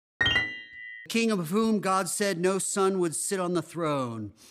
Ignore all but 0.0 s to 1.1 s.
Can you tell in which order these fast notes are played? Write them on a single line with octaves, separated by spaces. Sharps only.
A#6 G7 F7 B6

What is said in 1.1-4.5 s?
king of whom God said no son would sit on the throne.